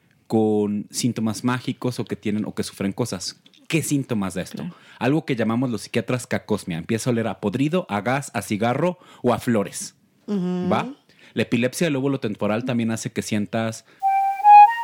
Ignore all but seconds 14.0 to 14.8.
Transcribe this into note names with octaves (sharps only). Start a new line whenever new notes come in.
G5
G#5
A#5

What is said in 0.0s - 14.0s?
con síntomas mágicos o que tienen o que sufren cosas. ¿Qué síntomas da esto? Claro. Algo que llamamos los psiquiatras cacosmia. Empieza a oler a podrido, a gas, a cigarro o a flores. ¿Va? La epilepsia del lóbulo temporal también hace que sientas